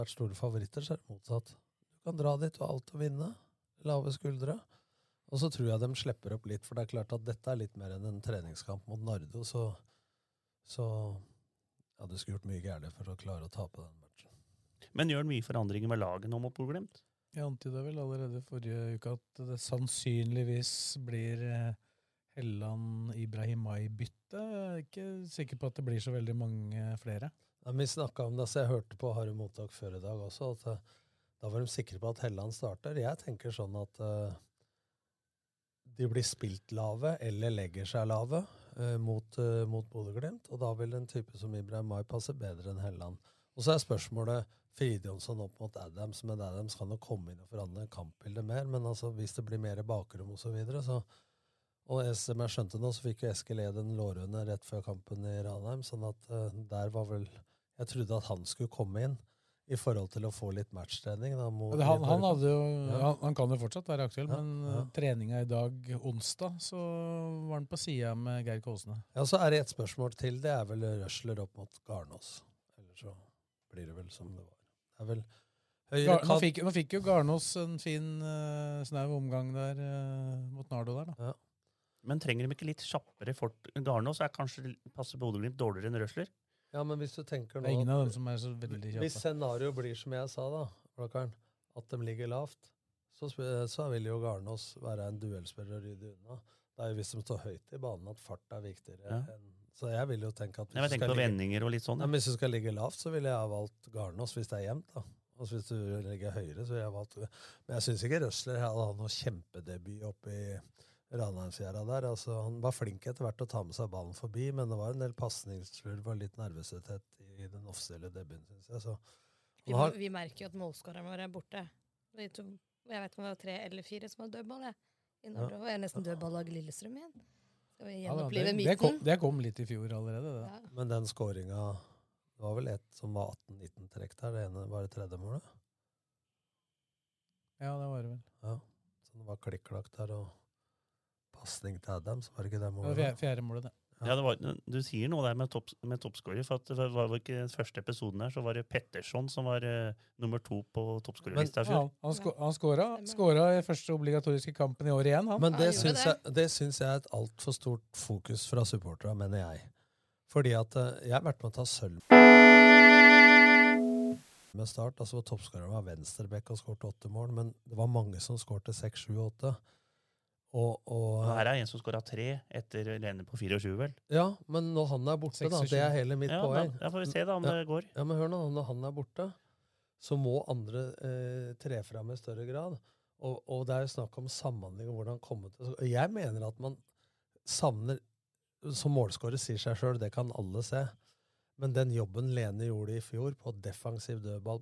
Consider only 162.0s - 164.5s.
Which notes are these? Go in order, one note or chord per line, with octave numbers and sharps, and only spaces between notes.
B3 D4 G#4 E5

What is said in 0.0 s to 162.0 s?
vært store favoritter, så er det motsatt. Du kan dra dit du har alt å vinne. Lave skuldre. Og så tror jeg de slipper opp litt, for det er klart at dette er litt mer enn en treningskamp mot Nardo. Så, så ja, du skulle gjort mye gærent for å klare å tape den matchen. Men gjør han mye forandringer med laget nå mot Bodø-Glimt? Jeg antyda vel allerede forrige uke at det sannsynligvis blir eh, Helland Ibrahimai-bytte. Ikke sikker på at det blir så veldig mange flere. Ja, vi snakka om det, så jeg hørte på Harry Mottak før i dag også, at eh, da var de sikre på at Helland starter. Jeg tenker sånn at uh, de blir spilt lave eller legger seg lave uh, mot, uh, mot Bodø-Glimt. Og da vil en type som Ibrahim Mai passe bedre enn Helland. Og så er spørsmålet Fridjonsson opp mot Adams, men Adams kan jo komme inn og forandre kampbildet mer. Men altså, hvis det blir mer bakrom osv., så, videre, så Og som jeg skjønte nå, så fikk jo Eskil Eden lårhøne rett før kampen i Ranheim, sånn at uh, der var vel Jeg trodde at han skulle komme inn i forhold til å få litt matchtrening. Da, må, han, han, hadde jo, ja. han, han, kan jo fortsatt være aktuell, ja, men ja. treninga i dag, onsdag, så var han på sida med Geir Kåsene. Ja, Så er det et spørsmål til. Det er vel røsler opp mot Garnås. Eller så blir det vel som det var. Det er vel Gar, nå, fikk, nå, fikk, jo Garnås en fin uh, snau omgang der uh, mot Nardo der, da. Men trenger de ikke litt kjappere fort? Garnås er kanskje passer Bodø-Glimt dårligere enn Røsler? Ja, men hvis du tenker nå Det er ingen av dem som er så veldig kjappe. Hvis scenarioet blir som jeg sa, da, Blakkaren, at de ligger lavt, så, så vil jo Garnås være en duellspiller og rydde unna. Det er jo hvis de står høyt i banen, at fart er viktigere. Ja. enn så jeg vil jo tenke at hvis, jeg tenker på vendinger og litt sånn, ja. hvis du skal ligge lavt, så ville jeg ha valgt Garnås hvis det er jevnt. da. Og hvis du ligger høyere, så ville jeg valgt Men jeg syns ikke Røsler hadde hatt noe kjempedebut oppe i Ranheimsgjerde der. Altså, han var flink etter hvert til å ta med seg ballen forbi, men det var en del pasningsslurv og litt nervøsitet i den offisielle debuten, syns jeg. Så, vi, har... vi, merker jo at målskåreren vår er borte. jeg vet ikke om det var tre eller fire som hadde dødball. Jeg. Ja. jeg er nesten dødballag Lillestrøm igjen. Ja, myten? Det kom, det kom, litt i fjor allerede. Det. Ja. Men den skåringa Det var vel et som var 18-19 trekk der. Det ene var det tredje målet? Ja, det var det vel. Ja, Så det var klikk-klakk der. og pasning til Adams, var det ikke det målet? Det var fjerde målet, det. Ja, det var, Du sier noe der med, topp, med toppskårer. for det var ikke den første episoden her, så var det Petterson som var uh, nummer to på toppskårerlista. Ja, han, sko han skåra, skåra i første obligatoriske kampen i år igjen. Han. Men det syns, jeg, det syns jeg er et altfor stort fokus fra supporterne, mener jeg. Fordi at uh, Jeg har vært med å ta sølv